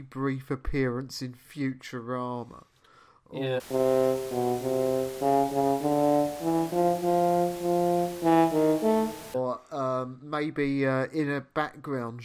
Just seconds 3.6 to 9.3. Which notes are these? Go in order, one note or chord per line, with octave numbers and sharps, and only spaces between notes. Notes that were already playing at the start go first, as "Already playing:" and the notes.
C3
B2
C3
C#3
C#3
D3
E3
F3
F3
F3
E3
D#3
A3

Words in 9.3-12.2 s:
Or um, maybe uh, in a background